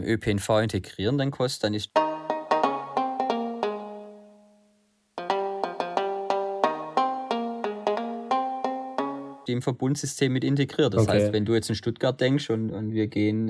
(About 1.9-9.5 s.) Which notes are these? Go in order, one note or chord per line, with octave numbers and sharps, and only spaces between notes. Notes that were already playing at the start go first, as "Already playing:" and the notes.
D#3 D#4
D#4
D#3 D#4
C#3 C#4
C4
C4
A#3
G#3
F3
G3
F3
F3
G3
G3
D#3 D#4
C4
A#3
G#3
G#3
A#3
C4
C4
C#3 C#4